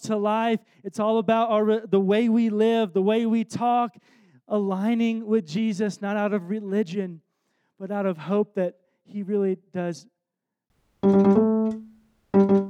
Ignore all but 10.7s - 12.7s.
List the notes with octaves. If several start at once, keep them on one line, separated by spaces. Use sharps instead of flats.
G3
G3
G3
A3
G3
G3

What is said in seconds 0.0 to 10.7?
to life. It's all about our, the way we live, the way we talk, aligning with Jesus, not out of religion, but out of hope that He really does